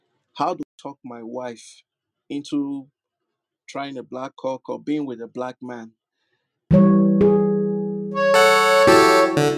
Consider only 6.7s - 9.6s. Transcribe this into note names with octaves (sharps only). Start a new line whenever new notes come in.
E3 G3 C#5
G#4
C#5
A4 F#5
E4 F#4 G4 A4
D3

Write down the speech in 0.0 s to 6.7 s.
How do I talk my wife into trying a black cock or being with a black man?